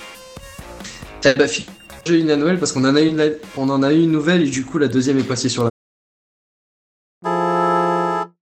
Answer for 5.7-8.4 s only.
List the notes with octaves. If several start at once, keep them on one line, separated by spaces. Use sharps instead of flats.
F3 E4 G#4 A4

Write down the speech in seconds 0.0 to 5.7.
Eh fi- j'ai une à Noël parce qu'on en a une, on en a eu une nouvelle et du coup, la deuxième est passée sur la